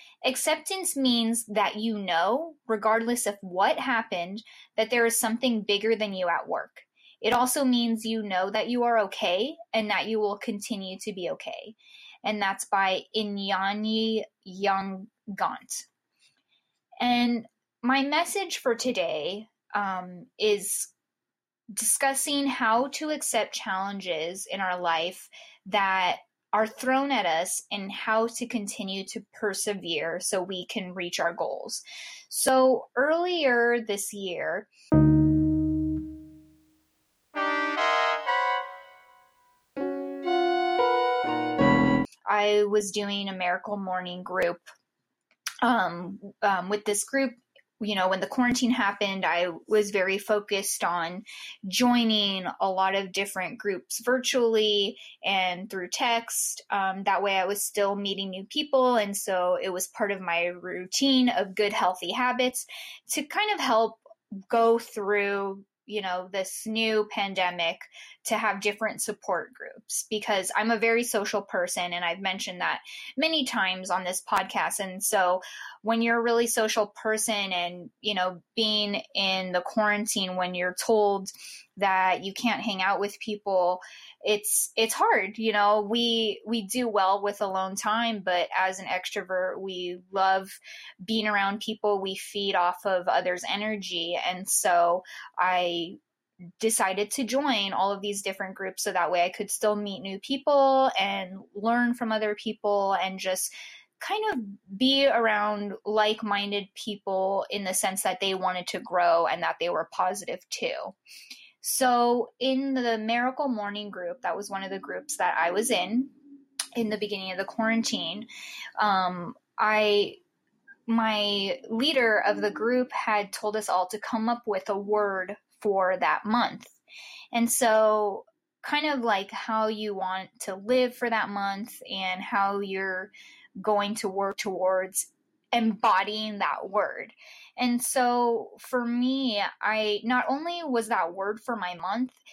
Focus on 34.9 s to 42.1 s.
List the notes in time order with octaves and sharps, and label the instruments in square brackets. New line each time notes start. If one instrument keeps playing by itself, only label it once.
[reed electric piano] D2 D#4
[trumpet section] D4 D#4 G4
A#4 D#5 E5 F#5 G#5 C6
C5 C#5 F#5 B5
[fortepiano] C#4 F#4
[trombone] F4 [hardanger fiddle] F#5
[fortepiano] A#4 [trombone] B4
[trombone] A#2 [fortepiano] D#4 F4 A#5
[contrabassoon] F1 [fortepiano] C#2 C#5 [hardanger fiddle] C#4 B5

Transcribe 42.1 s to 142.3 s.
I was doing a miracle morning group um, um, with this group you know, when the quarantine happened, I was very focused on joining a lot of different groups virtually and through text. Um, that way, I was still meeting new people. And so it was part of my routine of good, healthy habits to kind of help go through you know this new pandemic to have different support groups because I'm a very social person and I've mentioned that many times on this podcast. And so when you're a really social person and you know being in the quarantine when you're told that you can't hang out with people. It's it's hard you know we we do well with alone time but as an extrovert we love being around people. We feed off of others energy. And so i decided to join all of these different groups so that way I could still meet new people and learn from other people and just kind of be around like minded people in the sense that they wanted to grow and that they were positive too. So, in the Miracle Morning group, that was one of the groups that I was in in the beginning of the quarantine. Um, I my leader of the group had told us all to come up with a word for that month. And so, kind of like how you want to live for that month and how you're going to work towards embodying that word. And so for me, I not only was that word for my month,